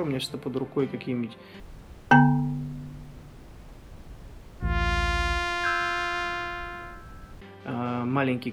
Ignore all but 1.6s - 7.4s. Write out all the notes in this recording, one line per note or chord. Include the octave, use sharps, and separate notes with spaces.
D3 B3 G#5 A#5
A1 D2 F4
E6 G6 G#6